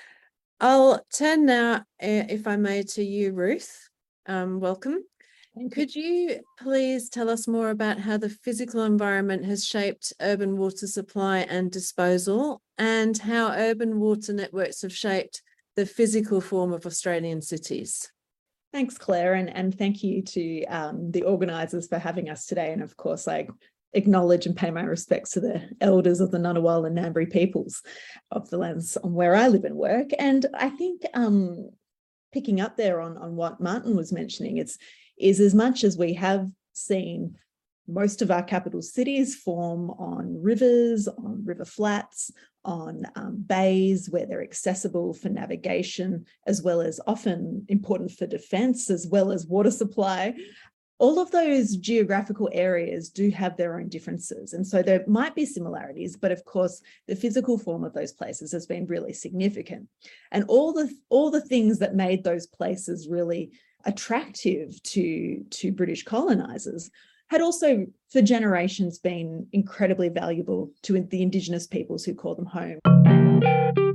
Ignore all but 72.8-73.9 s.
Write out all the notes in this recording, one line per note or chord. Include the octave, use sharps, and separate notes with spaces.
C#3 F3
E3 A#3 G4
A#4 B4 G5
G4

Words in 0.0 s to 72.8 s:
I'll turn now, uh, if I may, to you, Ruth. Um, welcome. Could you please tell us more about how the physical environment has shaped urban water supply and disposal and how urban water networks have shaped the physical form of Australian cities? Thanks, Claire, and, and thank you to um, the organisers for having us today. And of course, I acknowledge and pay my respects to the elders of the Ngunnawal and Ngambri peoples of the lands on where I live and work. And I think um, picking up there on, on what Martin was mentioning, it's is as much as we have seen most of our capital cities form on rivers, on river flats, on um, bays where they're accessible for navigation, as well as often important for defence, as well as water supply. All of those geographical areas do have their own differences. And so there might be similarities, but of course, the physical form of those places has been really significant. And all the, all the things that made those places really attractive to, to British colonizers had also for generations been incredibly valuable to the indigenous peoples who called them home,